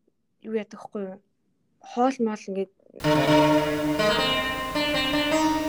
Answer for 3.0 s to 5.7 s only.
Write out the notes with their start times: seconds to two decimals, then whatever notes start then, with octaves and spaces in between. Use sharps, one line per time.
3.04 D3
3.15 C3
3.27 D3
3.99 G#3
4.08 A#3
4.18 C4
4.75 D4
4.94 C4
5.13 D4
5.31 D#4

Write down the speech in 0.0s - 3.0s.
юу яадаг хгүй юу? Хоол моол ингээд